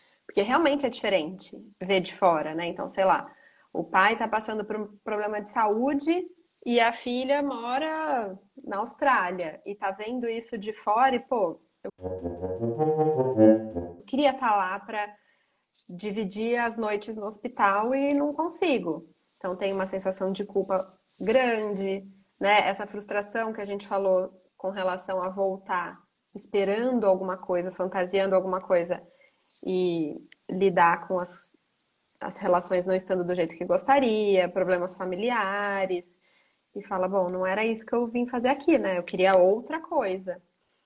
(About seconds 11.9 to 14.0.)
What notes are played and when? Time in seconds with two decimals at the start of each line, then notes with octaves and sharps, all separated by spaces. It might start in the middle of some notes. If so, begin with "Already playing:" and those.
12.01 F#2
12.21 F2
12.39 F#2
12.59 A#2
12.77 D#3
12.96 D#3
13.15 C3
13.34 A2
13.73 F2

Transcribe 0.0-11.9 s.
Porque realmente é diferente ver de fora, né? Então, sei lá, o pai está passando por um problema de saúde e a filha mora na Austrália e tá vendo isso de fora e, pô, eu